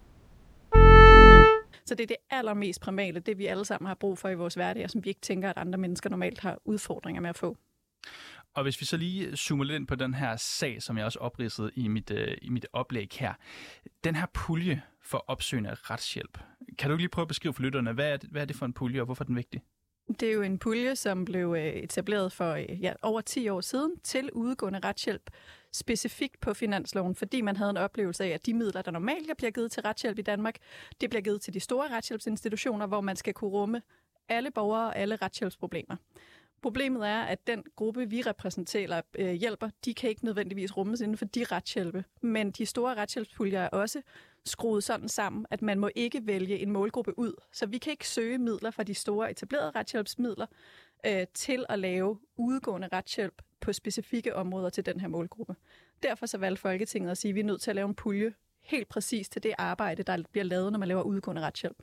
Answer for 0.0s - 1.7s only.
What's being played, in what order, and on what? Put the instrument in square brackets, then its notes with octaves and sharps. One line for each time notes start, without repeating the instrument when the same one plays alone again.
[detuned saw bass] F1 [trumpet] A4